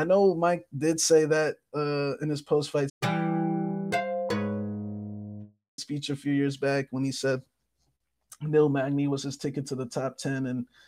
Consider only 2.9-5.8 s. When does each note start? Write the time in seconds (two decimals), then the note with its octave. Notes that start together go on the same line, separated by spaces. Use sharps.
3.02 E3 G3 G4
3.92 C5 F5
4.30 G#2 B4 C#5